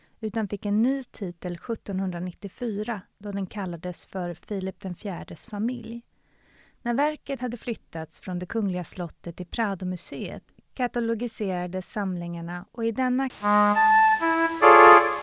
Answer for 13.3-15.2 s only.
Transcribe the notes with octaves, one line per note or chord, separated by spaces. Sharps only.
G#3
A5
E4
F4 G#4 A4 C#5 D5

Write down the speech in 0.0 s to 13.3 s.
utan fick en ny titel 1794 då den kallades för Filip IVs familj. När verket hade flyttats från det kungliga slottet till Prado-museet katalogiserades samlingarna och i denna